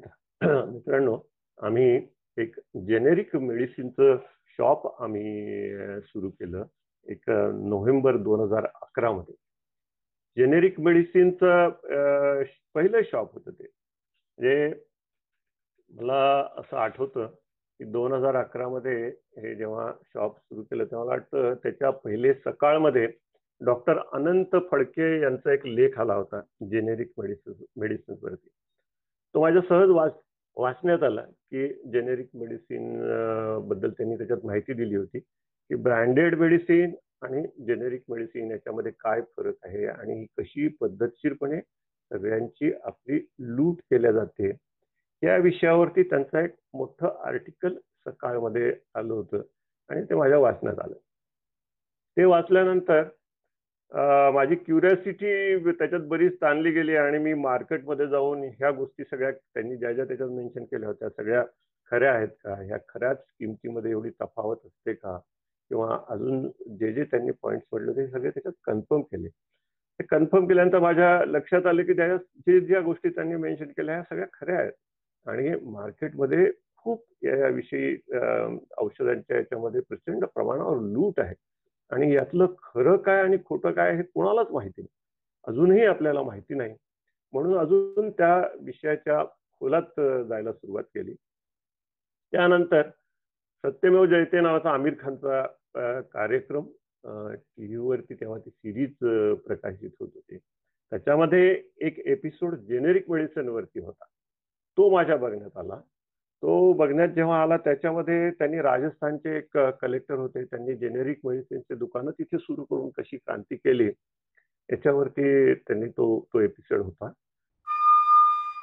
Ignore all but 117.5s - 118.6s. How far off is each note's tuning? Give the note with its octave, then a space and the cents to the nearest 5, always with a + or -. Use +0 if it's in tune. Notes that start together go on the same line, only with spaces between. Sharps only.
D#6 -45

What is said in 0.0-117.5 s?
मित्रांनो आम्ही एक जेनेरिक मेडिसिनचं शॉप आम्ही सुरू केलं एक नोव्हेंबर दोन हजार अकरा मध्ये. जेनेरिक मेडिसिनचं पहिलं शॉप होतं ते. म्हणजे मला असं आठवतं की दोन हजार अकरा मध्ये हे जेव्हा शॉप सुरू केलं तेव्हा वाटतं त्याच्या पहिले सकाळमध्ये डॉक्टर अनंत फडके यांचा एक लेख आला होता जेनेरिक मेडिसिन मेडिसिन्सवरती तो माझ्या सहज वाच वाचण्यात आला की जेनेरिक मेडिसिनबद्दल त्यांनी त्याच्यात माहिती दिली होती की ब्रँडेड मेडिसिन आणि जेनेरिक मेडिसिन याच्यामध्ये काय फरक आहे आणि ही कशी पद्धतशीरपणे सगळ्यांची आपली लूट केल्या जाते या विषयावरती त्यांचा एक मोठं आर्टिकल सकाळमध्ये आलं होतं आणि ते माझ्या वाचण्यात आलं. ते वाचल्यानंतर माझी क्युरियासिटी त्याच्यात बरीच ताणली गेली आणि मी मार्केटमध्ये जाऊन ह्या गोष्टी सगळ्या त्यांनी ज्या ज्या त्याच्यात मेन्शन केल्या होत्या सगळ्या खऱ्या आहेत का? ह्या खऱ्याच किमतीमध्ये एवढी तफावत असते का? किंवा अजून जे जे त्यांनी पॉईंट्स म्हटले ते सगळे त्याच्यात कन्फर्म केले. ते कन्फर्म केल्यानंतर माझ्या लक्षात आलं की त्या जे ज्या गोष्टी त्यांनी मेन्शन केल्या ह्या सगळ्या खऱ्या आहेत. आणि मार्केटमध्ये खूप याविषयी औषधांच्या याच्यामध्ये प्रचंड प्रमाणावर लूट आहे. आणि यातलं खरं काय आणि खोटं काय हे कोणालाच माहिती नाही. अजूनही आपल्याला माहिती नाही. म्हणून अजून त्या विषयाच्या खोलात जायला सुरुवात केली. त्यानंतर सत्यमेव जयते नावाचा आमिर खानचा कार्यक्रम टी व्हीवरती तेव्हा ती सिरीज प्रकाशित होत होती. त्याच्यामध्ये एक एपिसोड जेनेरिक मेडिसिनवरती होता. तो माझ्या बघण्यात आला. तो बघण्यात जेव्हा आला त्याच्यामध्ये त्यांनी राजस्थानचे एक कलेक्टर होते. त्यांनी जेनेरिक मेडिसिनचे दुकानं तिथे सुरू करून कशी क्रांती केली याच्यावरती त्यांनी तो तो एपिसोड होता.